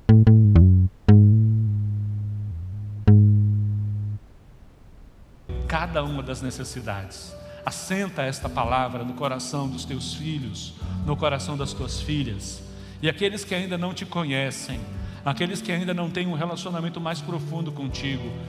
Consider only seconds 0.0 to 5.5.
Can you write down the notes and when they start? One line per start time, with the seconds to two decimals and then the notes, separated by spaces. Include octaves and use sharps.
0.09 A2
0.27 A2
0.44 G#2
0.56 E2
0.61 F#2
1.09 G#2
1.32 A2
1.67 G#2
2.51 E2
2.62 F#2
2.73 G#2
3.08 G#2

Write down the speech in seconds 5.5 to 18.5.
cada uma das necessidades. Assenta esta palavra no coração dos teus filhos, no coração das tuas filhas, e aqueles que ainda não te conhecem, aqueles que ainda não têm um relacionamento mais profundo contigo,